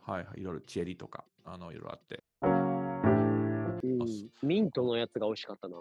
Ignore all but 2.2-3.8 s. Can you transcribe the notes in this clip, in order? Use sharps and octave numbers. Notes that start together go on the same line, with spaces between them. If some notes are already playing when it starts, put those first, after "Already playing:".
C#3 F#3 A#3 C#4
A2 E3 A3 D4 G4
F3